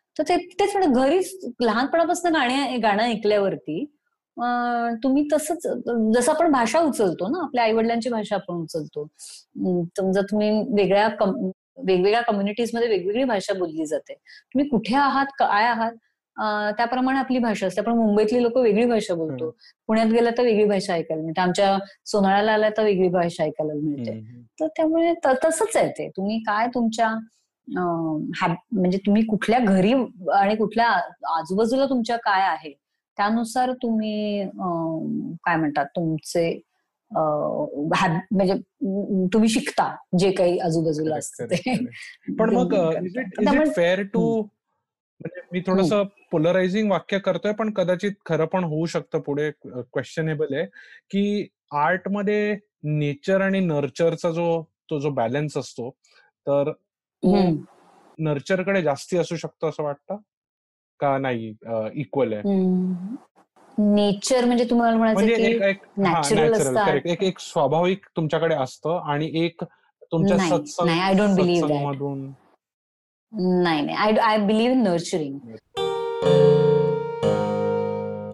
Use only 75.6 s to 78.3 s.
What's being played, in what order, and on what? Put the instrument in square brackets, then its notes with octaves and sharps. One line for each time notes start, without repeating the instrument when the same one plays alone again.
[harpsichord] G4 [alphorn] A#4
[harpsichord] F2 D3
G#2 D#3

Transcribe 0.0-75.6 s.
तर ते तेच म्हणजे घरीच लहानपणापासून गाणे गाणं ऐकल्यावरती तुम्ही तसंच जसं आपण भाषा उचलतो ना आपल्या आई वडिलांची भाषा आपण उचलतो. समजा तुम्ही वेगळ्या कम- वेगवेगळ्या कम्युनिटीजमध्ये वेगवेगळी भाषा बोलली जाते. तुम्ही कुठे आहात काय आहात? त्याप्रमाणे आपली भाषा असते. आपण मुंबईतली लोक वेगळी भाषा बोलतो. पुण्यात गेला तर वेगळी भाषा ऐकायला मिळते. आमच्या सोनाळ्याला आल्या तर वेगळी भाषा ऐकायला मिळते. तर त्यामुळे तसंच आहे ते. तुम्ही काय तुमच्या म्हणजे तुम्ही कुठल्या घरी आणि कुठल्या आजूबाजूला तुमच्या काय आहे? त्यानुसार तुम्ही काय म्हणतात तुमचे म्हणजे तुम्ही शिकता जे काही आजूबाजूला असतं ते. पण मग फेअर टू म्हणजे मी थोडस पोलरायझिंग वाक्य करतोय पण कदाचित खरं पण होऊ शकतं पुढे क्वेश्चनेबल आहे की आर्टमध्ये नेचर आणि नर्चरचा जो तो जो बॅलन्स असतो तर. नर्चरकडे जास्ती असू शकतो असं वाटतं? का नाही इक्वल आहे? नेचर म्हणजे तुम्हाला म्हणायचं म्हणजे एक एक हा स्वाभाविक तुमच्याकडे असतं आणि एक तुमच्या सत्संग believe that. सत्संगमधून नाही नाही. I I believe in nurturing